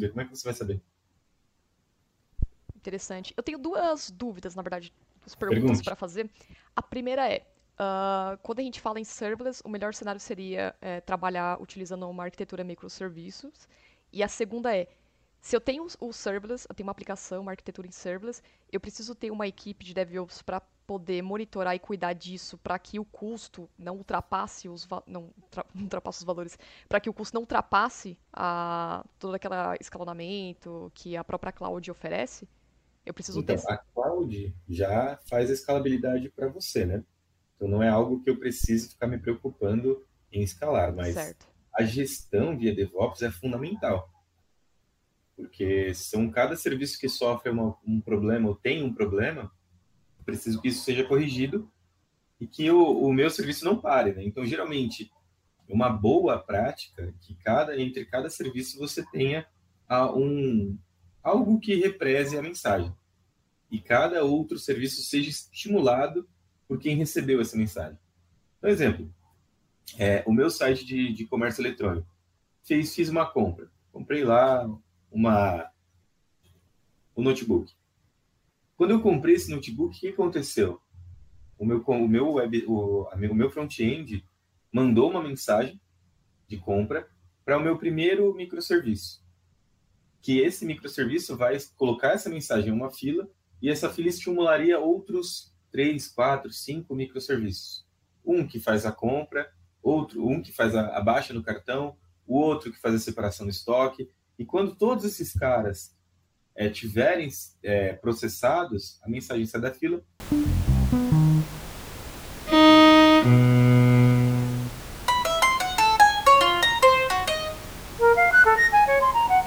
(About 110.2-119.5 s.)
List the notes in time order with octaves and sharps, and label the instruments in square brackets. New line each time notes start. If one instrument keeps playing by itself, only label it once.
[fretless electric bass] D4
F1
C2
B3
D#3
[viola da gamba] D#4
B2
[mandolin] B5
E5
C6
F#5
A4
G#5
C#5
F4
A#5
C5
F#4
D#5
[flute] A#4
F5
F#6
A4
A#6
G#5
C#5
C6
A#5
F#5